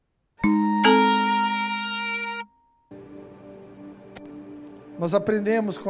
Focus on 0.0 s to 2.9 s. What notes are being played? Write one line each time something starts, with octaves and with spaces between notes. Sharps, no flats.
G#3 D#4 A#5
C4 A4 A#4 A5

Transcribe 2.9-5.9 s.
Nós aprendemos com